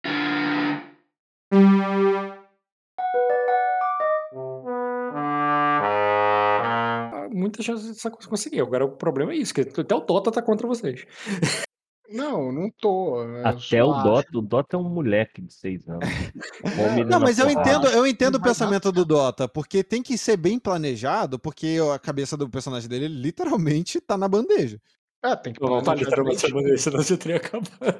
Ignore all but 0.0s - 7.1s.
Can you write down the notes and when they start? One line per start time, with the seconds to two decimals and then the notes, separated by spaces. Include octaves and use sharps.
0.05 D3 F4
1.51 G3
2.98 F#5
3.14 B4
3.30 D5
3.48 F#5
3.81 D6
4.00 D#5
4.32 C3
4.64 B3
5.11 D3
5.80 G#2
6.59 A#2